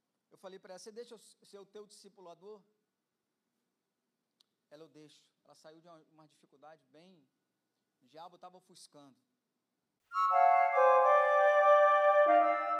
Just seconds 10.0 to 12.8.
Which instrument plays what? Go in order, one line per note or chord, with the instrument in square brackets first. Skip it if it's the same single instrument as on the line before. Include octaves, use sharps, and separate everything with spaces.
[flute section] C#6 E6 F6
C#5 F5 F#5 A5
C5 C#5 G#5 D6
D5 G5 D6
D#4 F5
E6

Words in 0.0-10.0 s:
eu falei para ela: Você deixa eu ser o teu discipulador? Ela, eu deixo. Ela saiu de uma, uma dificuldade bem. O diabo estava ofuscando.